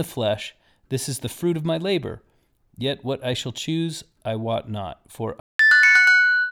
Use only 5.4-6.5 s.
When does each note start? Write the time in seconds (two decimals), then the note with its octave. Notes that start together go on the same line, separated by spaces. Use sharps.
5.59 A6
5.71 F#6
5.83 C#7
5.95 F#6
6.07 F#6